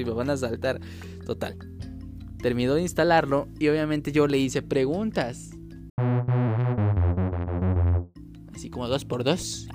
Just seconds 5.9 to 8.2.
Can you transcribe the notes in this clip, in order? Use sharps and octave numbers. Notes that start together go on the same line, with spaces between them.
B2
B2
A2
B2
G#2
F2
F#2
F2
F2
F#2
F2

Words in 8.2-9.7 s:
Así como dos por dos.